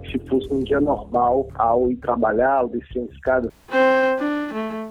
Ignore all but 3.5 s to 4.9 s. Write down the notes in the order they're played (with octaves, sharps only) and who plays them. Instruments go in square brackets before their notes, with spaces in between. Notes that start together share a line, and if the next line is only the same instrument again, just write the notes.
[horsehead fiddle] C4 C5
D4
A3